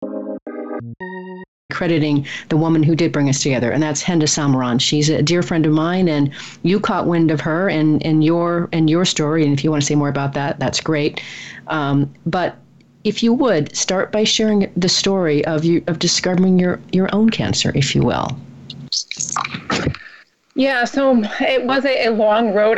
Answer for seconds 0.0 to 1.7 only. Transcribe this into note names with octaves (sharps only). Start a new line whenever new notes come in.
G#3 C4 C#4 D#4
B3 D4 D#4 G4 G#4
A#2
F#3 A#5